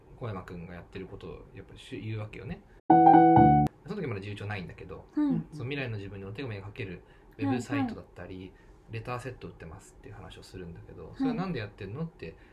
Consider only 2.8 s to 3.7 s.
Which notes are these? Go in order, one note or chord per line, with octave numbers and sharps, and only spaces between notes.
E3 F#5
G5
E3 F#5
D2 F#5